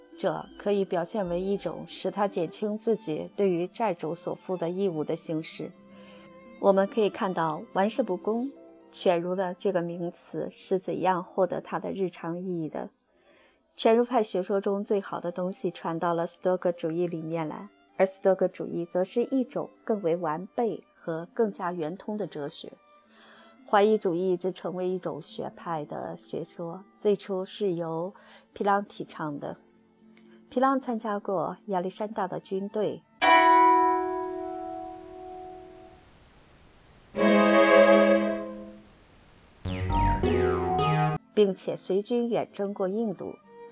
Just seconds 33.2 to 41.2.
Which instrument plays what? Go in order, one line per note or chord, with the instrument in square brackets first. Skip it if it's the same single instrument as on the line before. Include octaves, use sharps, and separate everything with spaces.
[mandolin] E4 F#4 B5
[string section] G#3 E4 C5 [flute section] G#4 C#5
[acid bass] F#2
[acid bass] F#1 [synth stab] G2 [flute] A#5
[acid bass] F2 [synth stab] B3 F#4 [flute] G#4
[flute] F#5
[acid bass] D#3 [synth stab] G#4 D#6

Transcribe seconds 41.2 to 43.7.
并且随军远征过印度。